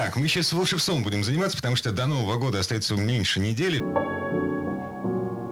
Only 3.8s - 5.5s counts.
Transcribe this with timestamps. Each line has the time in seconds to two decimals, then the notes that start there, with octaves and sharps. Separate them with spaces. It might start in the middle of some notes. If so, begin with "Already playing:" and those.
Already playing: F#1 F2 D3 F#3 A3 C#5
3.95 F#1 C#5
4.32 F2 D3 F#3 A3
4.67 C2
5.04 A#2 F#3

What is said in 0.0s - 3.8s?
Так, мы сейчас волшебством будем заниматься, потому что до Нового года остается меньше недели.